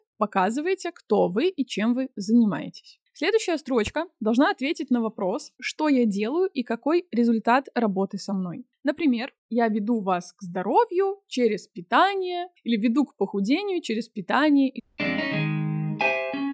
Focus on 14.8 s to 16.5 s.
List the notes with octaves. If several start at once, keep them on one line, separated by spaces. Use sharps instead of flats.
F2 G#3 D4
C#4 D#4
D#3 G#3
G4 C5 E5 G#5
C#4